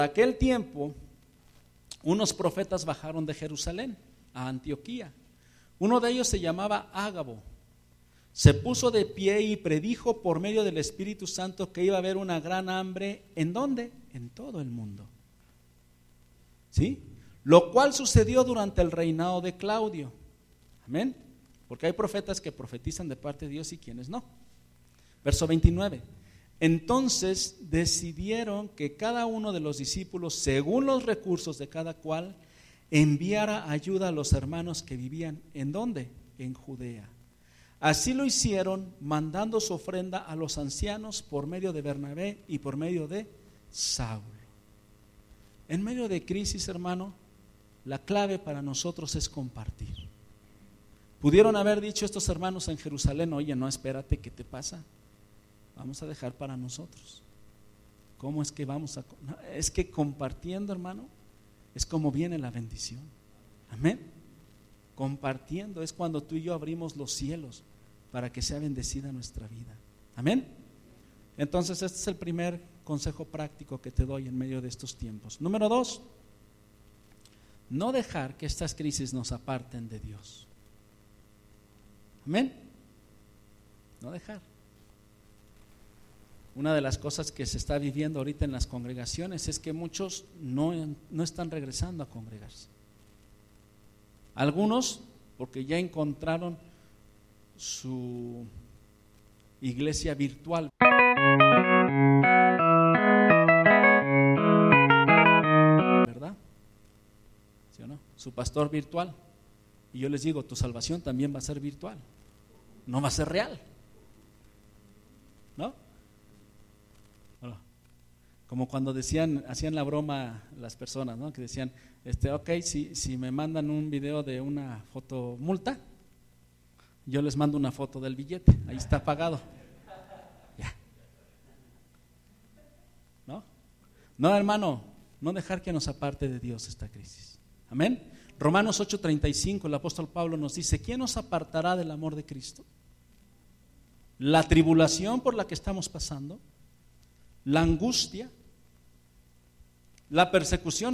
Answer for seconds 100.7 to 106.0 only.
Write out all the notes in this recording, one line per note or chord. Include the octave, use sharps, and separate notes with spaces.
B3 D#5
C#5
B4
C#3 C#5
D#5
F#3 B3
C#5
C#3
F#3 B3 F#5
E3 E5
G#3 B3
E3 D#5
E5
G#3 B3 E5
C#5
C#3
E3 G#3
C#3 B4
A#4
E3 G#3 G#4
A#4
B4
D#3 D#5
F#3 B3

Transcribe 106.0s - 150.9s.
¿verdad? ¿Sí o no? Su pastor virtual. Y yo les digo, tu salvación también va a ser virtual. No va a ser real. ¿No? Como cuando decían, hacían la broma las personas, ¿no? Que decían, este, ok, si, si me mandan un video de una foto multa, yo les mando una foto del billete, ahí está pagado. Ya. ¿No? No, hermano, no dejar que nos aparte de Dios esta crisis. Amén. Romanos 8:35, el apóstol Pablo nos dice, ¿quién nos apartará del amor de Cristo? La tribulación por la que estamos pasando, la angustia, la persecución